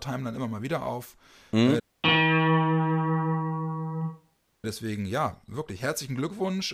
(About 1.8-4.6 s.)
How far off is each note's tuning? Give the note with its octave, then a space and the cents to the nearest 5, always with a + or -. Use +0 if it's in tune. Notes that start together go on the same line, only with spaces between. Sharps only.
D#3 +45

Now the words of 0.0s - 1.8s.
Timeline immer mal wieder auf. Äh,